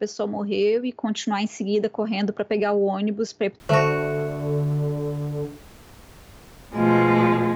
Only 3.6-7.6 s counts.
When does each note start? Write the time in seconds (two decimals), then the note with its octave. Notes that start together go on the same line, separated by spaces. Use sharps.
3.69 D3 A3 F#4 C5
6.75 B2 F3 G#3 A3 D#5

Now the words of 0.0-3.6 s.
pessoa morreu e continuar em seguida correndo para pegar o ônibus para ir para o